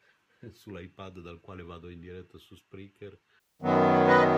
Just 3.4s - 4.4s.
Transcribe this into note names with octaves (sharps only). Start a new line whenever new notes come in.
F#2 D#3 F#3 B3
B4 D#5